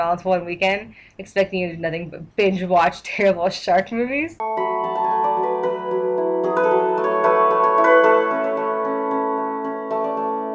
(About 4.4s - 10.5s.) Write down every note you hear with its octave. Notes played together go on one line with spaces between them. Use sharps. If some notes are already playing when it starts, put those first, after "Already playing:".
Already playing: A3 C#6
F#3 B5
F#3 A5
A5
G#5
A3
D5
F#3
B4
F#3 B4
F#3
E4
F#3 G#4
B4
A4
F#3
A3
C#5
A3 B4
A3
C#5
E4
B4
A3 A4
C#4
C#5
A3
C#4
C#4
A3
C#4
A3
D5
A3